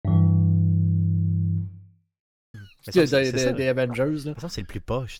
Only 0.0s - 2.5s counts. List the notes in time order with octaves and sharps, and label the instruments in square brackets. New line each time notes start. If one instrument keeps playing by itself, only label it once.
[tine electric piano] G2 E3